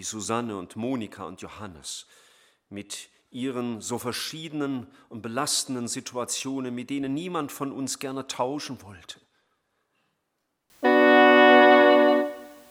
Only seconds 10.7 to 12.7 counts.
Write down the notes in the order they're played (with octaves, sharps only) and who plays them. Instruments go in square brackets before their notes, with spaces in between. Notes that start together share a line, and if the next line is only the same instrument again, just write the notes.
[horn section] B3 F#4 [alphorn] D4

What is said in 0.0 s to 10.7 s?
wie Susanne und Monika und Johannes, mit ihren so verschiedenen und belastenden Situationen, mit denen niemand von uns gerne tauschen wollte.